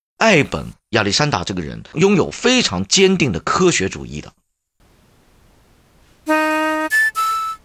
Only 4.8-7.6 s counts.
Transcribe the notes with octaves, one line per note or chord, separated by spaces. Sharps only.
D#4
A6
E6